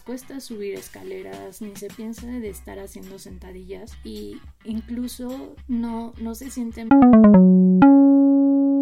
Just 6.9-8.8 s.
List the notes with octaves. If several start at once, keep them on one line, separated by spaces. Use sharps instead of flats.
C#4
B3
A3
G#3
F#3
C#4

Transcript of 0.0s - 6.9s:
cuesta subir escaleras, ni se piensa de estar haciendo sentadillas y incluso no, no se sienten